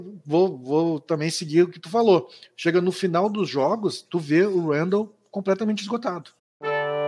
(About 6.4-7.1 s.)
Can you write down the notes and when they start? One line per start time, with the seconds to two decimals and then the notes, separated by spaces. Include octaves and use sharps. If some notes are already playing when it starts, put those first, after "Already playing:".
6.62 D3 G3 D4 A4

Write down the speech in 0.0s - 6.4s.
vou, vou também seguir o que tu falou. Chega no final dos jogos, tu vê o Randall completamente esgotado.